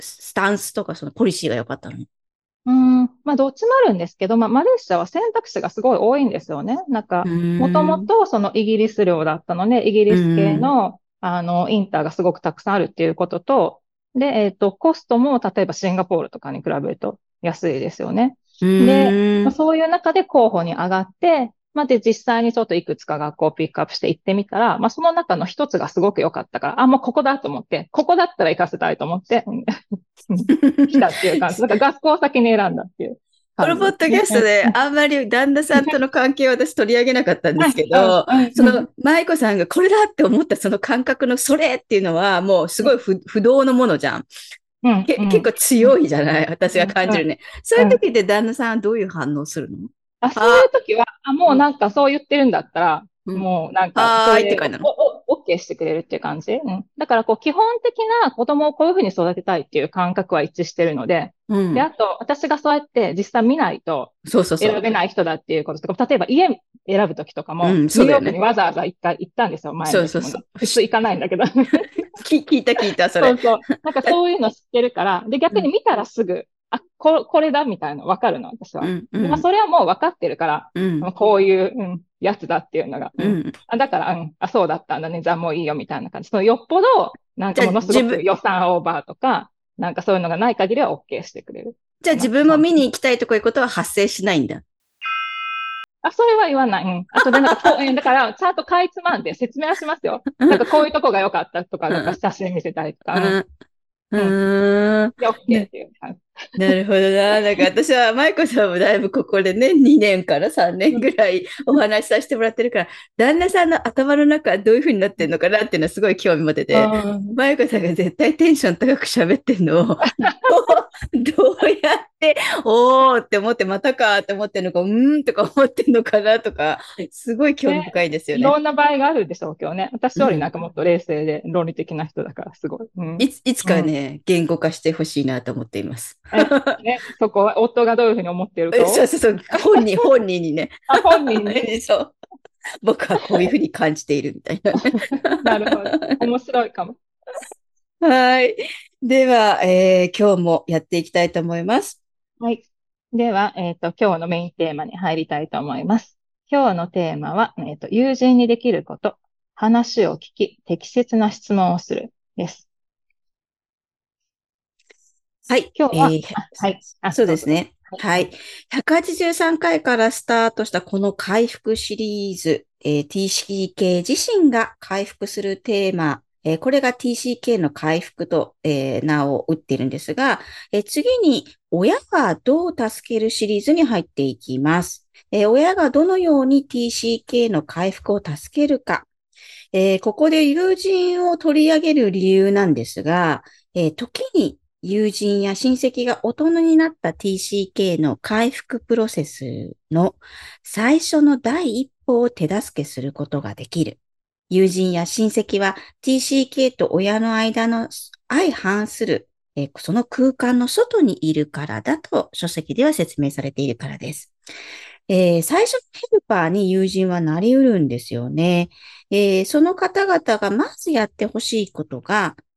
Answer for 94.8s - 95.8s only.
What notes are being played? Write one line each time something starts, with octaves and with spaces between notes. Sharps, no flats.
E6 G6 C7 D#7 F7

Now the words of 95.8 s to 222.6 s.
あ、それは言わない。うん。あとでなんか、だから、 ちゃんとかいつまんで説明はしますよ。なんかこういうとこが良かったとか、なんか写真見せたりとか。うん。うん。オッケーっていう感じ。なるほどな。なんか私は舞子さんもだいぶここでね、2年から3年ぐらいお話しさせてもらってるから、旦那さんの頭の中はどういう風になってるのかなっていうのはすごい興味持ってて、舞子さんが絶対テンション高く喋ってるのを、どうやって、おーって思って、またかって思ってるのか、うーんとか思ってんのかなとか、すごい興味深いですよね。ねいろんな場合があるでしょう今日ね。私よりなんかもっと冷静で論理的な人だから、すごい。うん、いついつかね、うん、言語化してほしいなと思っています。ね、 そこは、夫がどういうふうに思ってるか。そうそうそう、本人、本人にね。あ、本人に。そう。僕はこういうふうに感じているみたいな、なるほど。面白いかも。はい。では、えー、今日もやっていきたいと思います。はい。では、えっ、ー、と、今日のメインテーマに入りたいと思います。今日のテーマは、えっ、ー、と、友人にできること、話を聞き、適切な質問をする、です。はい。今日は、えー、はい。あそうですね。はい。183回からスタートしたこの回復シリーズ、えー、TCK 自身が回復するテーマえー、これが TCK の回復と、えー、名を打っているんですが、えー、次に親がどう助けるシリーズに入っていきます。え親がどのように TCK の回復を助けるか。えここで友人を取り上げる理由なんですが、え時に友人や親戚が大人になった TCK の回復プロセスの 最初の第一歩を手助けすることができる。友人や親戚は TCK と親の間の 相反する、え、その空間の外にいるからだと書籍では説明されているからです。えー、最初のヘルパーに友人はなり得るんですよね。えー、その方々がまずやってほしいことが、